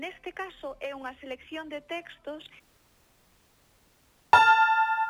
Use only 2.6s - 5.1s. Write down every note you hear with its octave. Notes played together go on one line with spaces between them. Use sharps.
A5 F6